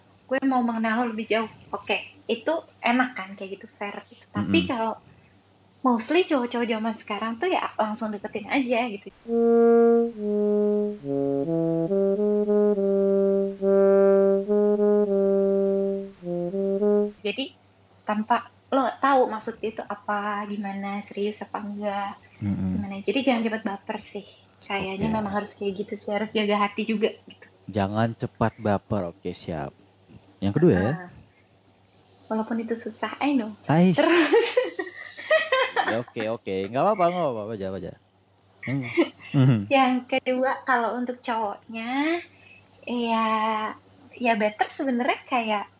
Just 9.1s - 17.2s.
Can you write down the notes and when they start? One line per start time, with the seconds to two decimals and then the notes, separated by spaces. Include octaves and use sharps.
9.28 A#3
10.15 G#3
11.02 C#3
11.45 E3
11.88 G3
12.16 G#3
12.46 G#3
12.75 G3
13.62 G3
14.48 G#3
14.77 G#3
15.06 G3
16.21 F3
16.51 G3
16.80 G#3